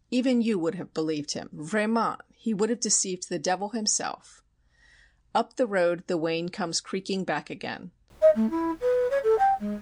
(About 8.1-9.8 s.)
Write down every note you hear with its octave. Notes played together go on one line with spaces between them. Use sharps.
D#5
A3
E4
B4
C#5
A4
G5
G#3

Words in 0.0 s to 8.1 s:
Even you would have believed him. Vraiment, he would have deceived the devil himself. Up the road the wain comes creaking back again.